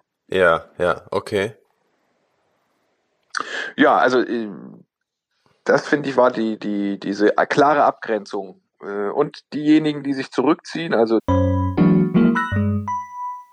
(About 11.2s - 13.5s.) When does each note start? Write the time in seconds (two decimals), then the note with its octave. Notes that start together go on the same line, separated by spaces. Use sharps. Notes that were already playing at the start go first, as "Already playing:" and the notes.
11.28 F#2 C#4 C5 B5
11.77 E3 F#3 G#3 A#3 D4 F#4
12.14 F3 F#3 G#3 A#3 E4
12.35 B5 E6 F#6 A#6
12.52 G2 G#3
12.88 B5